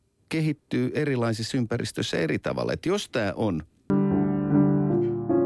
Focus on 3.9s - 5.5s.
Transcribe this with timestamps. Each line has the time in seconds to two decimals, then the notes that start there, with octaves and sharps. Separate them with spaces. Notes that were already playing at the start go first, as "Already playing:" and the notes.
Already playing: D3 G3
4.11 D2
4.50 D3 G3
4.90 A#2
5.29 F3 C#4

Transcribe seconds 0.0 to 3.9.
kehittyy erilaisissa ympäristöissä eri tavalla. Että jos tämä on,